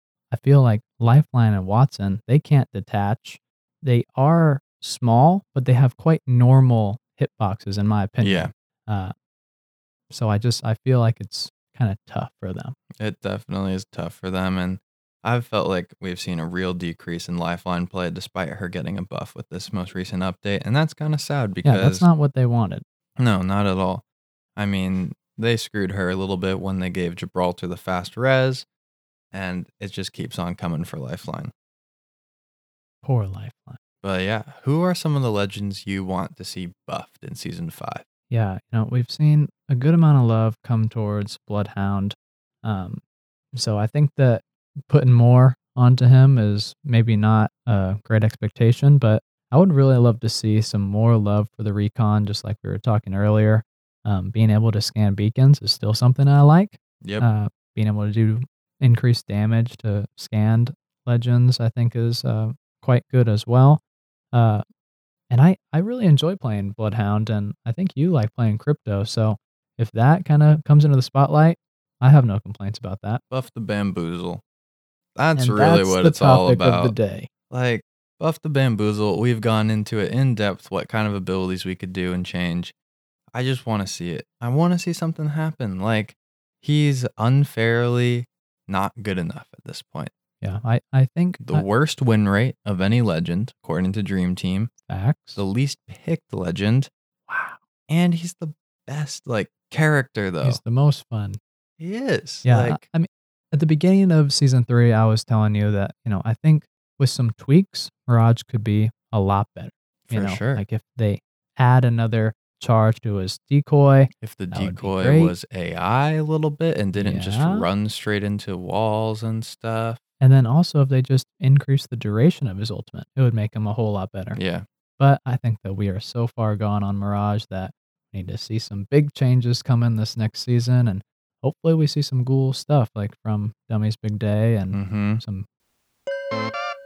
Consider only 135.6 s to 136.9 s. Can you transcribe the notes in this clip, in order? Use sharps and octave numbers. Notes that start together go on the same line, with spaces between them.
C#5 G6
A2 C4 C6
D5 F5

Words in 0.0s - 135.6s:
I feel like Lifeline and Wattson, they can't detach. They are small, but they have quite normal hitboxes, in my opinion. Yeah. Uh, so I just I feel like it's kind of tough for them. It definitely is tough for them. And I've felt like we've seen a real decrease in Lifeline play despite her getting a buff with this most recent update. And that's kind of sad because Yeah, that's not what they wanted. no, not at all. I mean, they screwed her a little bit when they gave Gibraltar the fast res, and it just keeps on coming for Lifeline. Poor Lifeline. But yeah, who are some of the legends you want to see buffed in season five? Yeah, you know, we've seen a good amount of love come towards Bloodhound. Um, so I think that putting more onto him is maybe not a great expectation, but I would really love to see some more love for the recon, just like we were talking earlier. Um, being able to scan beacons is still something I like. Yep. Uh, being able to do increased damage to scanned legends, I think, is uh, quite good as well. Uh, and I, I really enjoy playing Bloodhound, and I think you like playing Crypto. So if that kind of comes into the spotlight, I have no complaints about that. buff the bamboozle. That's And really that's what it's all about. of the day. Like buff the bamboozle, we've gone into it in depth what kind of abilities we could do and change. I just want to see it. I want to see something happen. Like he's unfairly not good enough at this point. Yeah, I, I think The uh, worst win rate of any legend, according to Dream Team. facts. The least picked legend. wow, And he's the best like character though. he's the most fun. he is. Yeah, I- Like I mean, at the beginning of season three, I was telling you that you know I think with some tweaks, Mirage could be a lot better. You for know, sure. like if they add another charge to his decoy, if the that would be decoy was AI a little bit and didn't just run straight into walls and stuff. and then also if they just increase the duration of his ultimate, it would make him a whole lot better. Yeah. But I think that we are so far gone on Mirage that we need to see some big changes come in this next season, and hopefully we see some cool stuff like from Dummy's Big Day and Mm-hmm. some